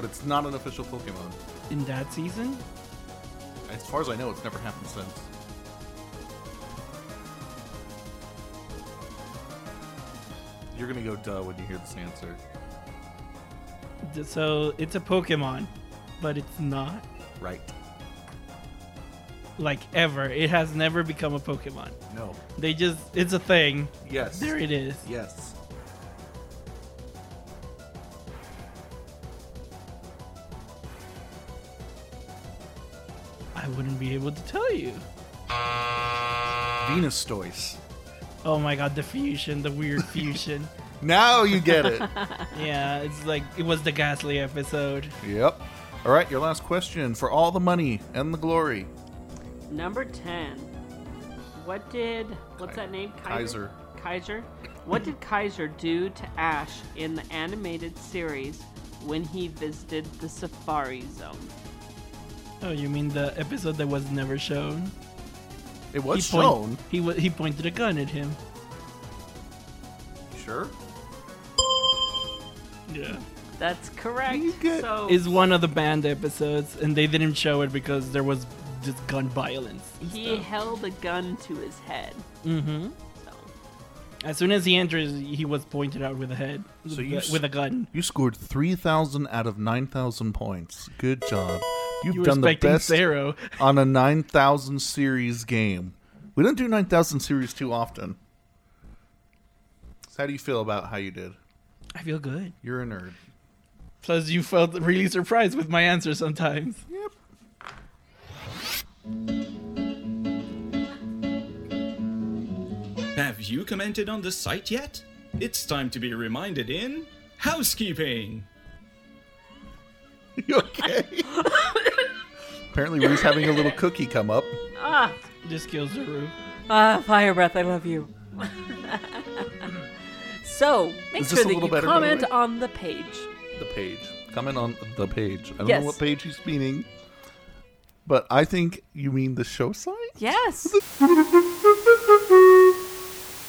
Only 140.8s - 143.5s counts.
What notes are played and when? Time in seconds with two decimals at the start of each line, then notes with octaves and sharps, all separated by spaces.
141.00 C#4
141.08 F4
141.15 D#4
141.33 F4
141.64 G#4
141.86 A#4
142.08 G#4
142.30 F#4